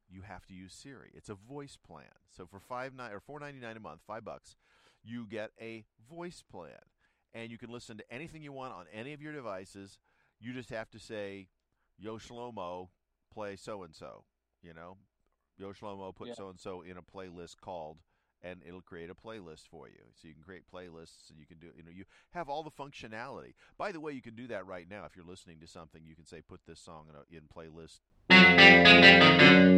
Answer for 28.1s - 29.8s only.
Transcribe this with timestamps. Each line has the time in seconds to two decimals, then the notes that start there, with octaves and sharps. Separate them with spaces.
28.30 F2 F#3
28.58 G3
28.85 G#3
29.03 G3
29.21 D#3
29.39 F#2 D3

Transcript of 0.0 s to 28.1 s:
You have to use Siri. It's a voice plan. So for five nine or four ninety nine a month, five bucks, you get a voice plan, and you can listen to anything you want on any of your devices. You just have to say, "Yo Shlomo, play so and so." You know, Yo Shlomo, put so and so in a playlist called, and it'll create a playlist for you. So you can create playlists, and you can do. You know, you have all the functionality. By the way, you can do that right now. If you're listening to something, you can say, "Put this song in, a, in playlist,"